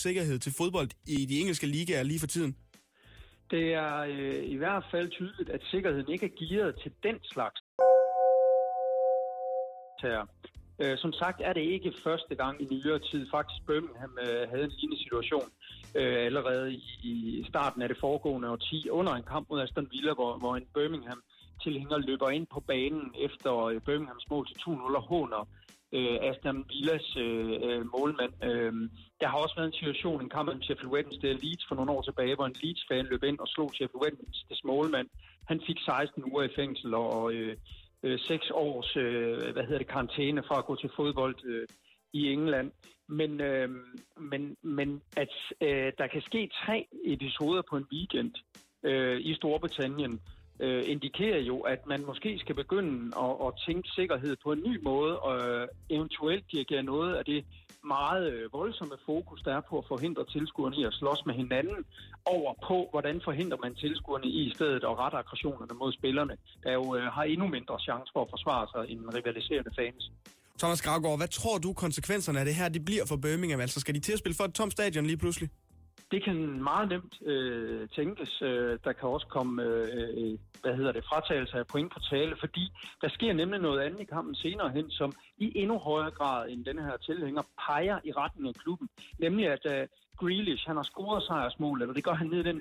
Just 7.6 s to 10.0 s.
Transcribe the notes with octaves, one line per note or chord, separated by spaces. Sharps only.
C5 F#5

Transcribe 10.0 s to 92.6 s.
her. Øh, som sagt er det ikke første gang i nyere tid. Faktisk Birmingham øh, havde en lignende situation øh, allerede i, i starten af det foregående årti under en kamp mod Aston Villa, hvor, hvor en Birmingham tilhænger løber ind på banen efter øh, Birminghams mål til 2-0 og håner øh, Aston Villas øh, øh, målmand. Øh, der har også været en situation, en kamp mellem Sheffield Wednesday og Leeds for nogle år tilbage, hvor en Leeds-fan løb ind og slog Sheffield Wednesdays målmand. Han fik 16 uger i fængsel og øh, øh, 6 års øh, hvad hedder det, karantæne fra at gå til fodbold øh, i England. Men, øh, men, men at øh, der kan ske tre episoder på en weekend øh, i Storbritannien, øh, indikerer jo, at man måske skal begynde at, at tænke sikkerhed på en ny måde, og øh, eventuelt dirigere noget af det meget øh, voldsomme fokus, der er på at forhindre tilskuerne i at slås med hinanden, over på, hvordan forhindrer man tilskuerne i stedet og retter aggressionerne mod spillerne, der jo øh, har endnu mindre chance for at forsvare sig end rivaliserende fans. Thomas Gravgaard, hvad tror du konsekvenserne af det her det bliver for Birmingham? Altså skal de til at spille for et tomt stadion lige pludselig? Det kan meget nemt øh, tænkes. Øh, der kan også komme øh, øh hvad hedder det, fratagelse af point på tale, fordi der sker nemlig noget andet i kampen senere hen, som i endnu højere grad end den her tilhænger peger i retning af klubben. Nemlig at øh, Grealish, han har scoret sejrsmål, eller det gør han ned i den